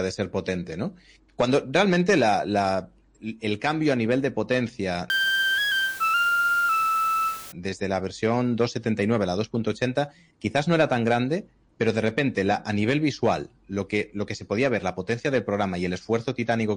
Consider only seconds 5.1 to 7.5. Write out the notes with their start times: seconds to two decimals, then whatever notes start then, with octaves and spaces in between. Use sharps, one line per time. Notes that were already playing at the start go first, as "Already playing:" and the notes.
Already playing: G6
5.58 G#6
5.72 G6
6.00 E6
6.14 F6
6.69 E6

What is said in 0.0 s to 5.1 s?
de ser potente, ¿no? Cuando realmente la, la, el cambio a nivel de potencia